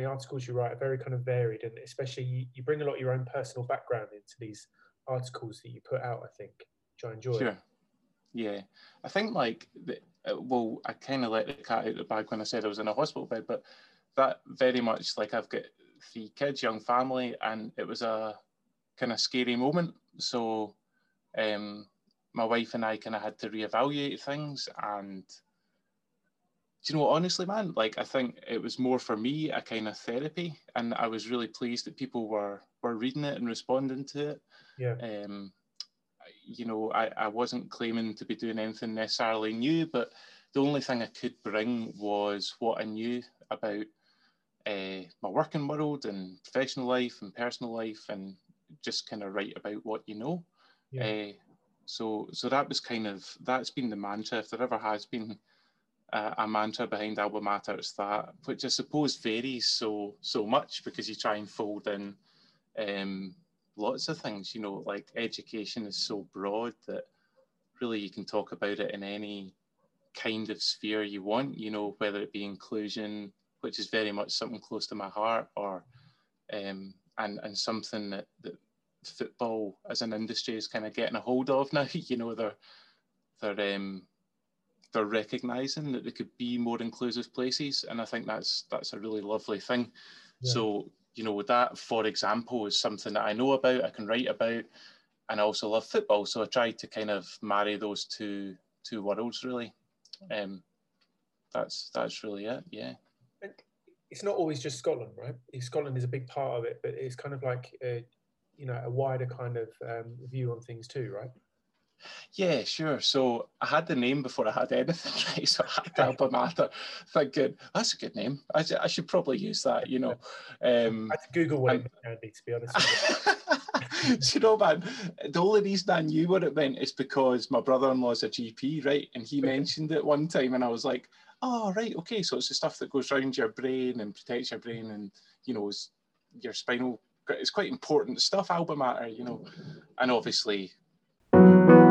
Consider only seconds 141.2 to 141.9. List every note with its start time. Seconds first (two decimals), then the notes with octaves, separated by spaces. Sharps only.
141.33 G2 E3 F#3 B3 F#4
141.68 E3 B3 F#4